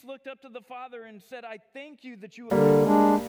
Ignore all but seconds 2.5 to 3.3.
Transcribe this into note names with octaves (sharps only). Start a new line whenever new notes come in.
D3 G3 A#3
G#3 D4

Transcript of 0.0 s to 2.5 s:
looked up to the Father and said, I thank you that you